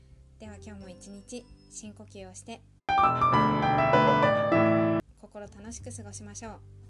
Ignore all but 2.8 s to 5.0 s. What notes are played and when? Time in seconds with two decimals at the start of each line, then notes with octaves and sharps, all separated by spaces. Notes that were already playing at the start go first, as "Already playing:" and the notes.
2.89 G5
2.98 D6
3.03 E1 E6
3.21 D6
3.32 D2 D3 B5
3.62 E1 G5
3.78 E5
3.93 D2 D3 B4
4.07 B4
4.22 A1 D5
4.52 A2 E3 E5